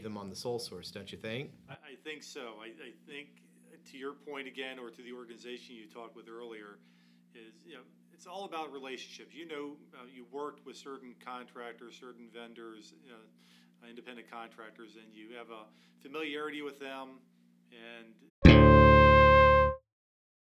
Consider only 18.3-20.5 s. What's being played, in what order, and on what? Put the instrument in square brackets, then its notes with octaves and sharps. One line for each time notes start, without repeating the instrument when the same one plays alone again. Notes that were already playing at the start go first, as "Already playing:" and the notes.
[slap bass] D2 A2 [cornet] C5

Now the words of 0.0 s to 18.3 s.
them on the sole source, don't you think? I, I think so. I, I think uh, to your point again, or to the organization you talked with earlier, is you know it's all about relationships. You know, uh, you worked with certain contractors, certain vendors, independent contractors, and you have a familiarity with them, and